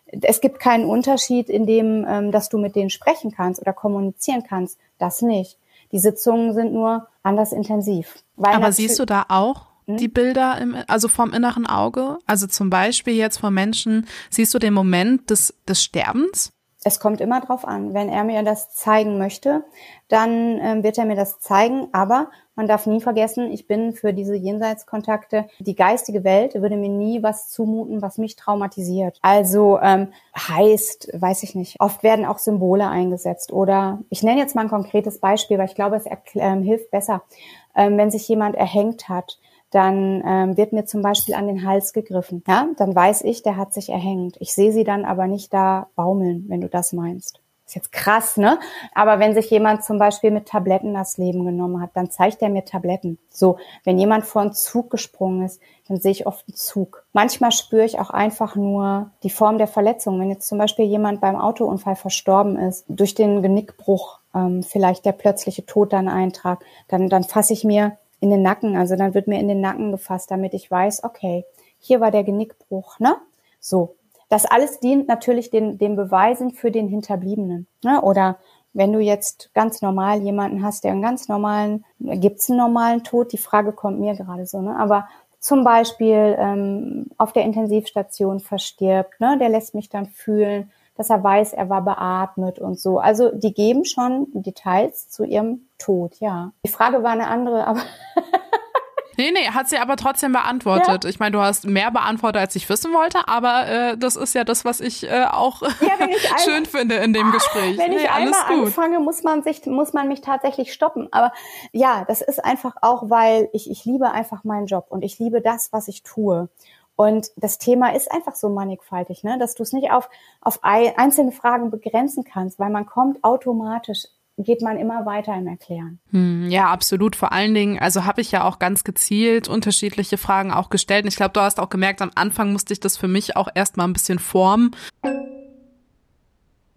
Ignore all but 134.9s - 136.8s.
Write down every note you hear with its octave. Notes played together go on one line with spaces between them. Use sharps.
B3 C#4 C5 C#5 E7